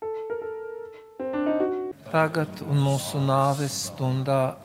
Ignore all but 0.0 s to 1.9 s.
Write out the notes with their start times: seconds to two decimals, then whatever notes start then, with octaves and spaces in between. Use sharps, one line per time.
0.02 A4
0.30 A#4
0.42 A4
1.20 C4
1.33 D4
1.46 D#4
1.60 F#4